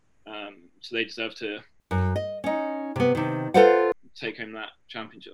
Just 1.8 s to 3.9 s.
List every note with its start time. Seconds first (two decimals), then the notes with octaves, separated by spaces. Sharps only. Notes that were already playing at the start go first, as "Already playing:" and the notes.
1.91 F#2
2.16 D#5
2.44 C#4 D#4
2.96 C3 B3
3.15 C3 D#3
3.54 F4 A4 B4 C5 F5 F#5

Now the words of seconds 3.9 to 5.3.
take home that championship.